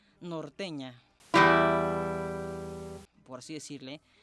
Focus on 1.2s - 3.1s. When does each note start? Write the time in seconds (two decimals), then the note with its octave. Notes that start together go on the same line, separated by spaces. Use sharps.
1.34 E2 G3 E4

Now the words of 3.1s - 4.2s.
por así decirle,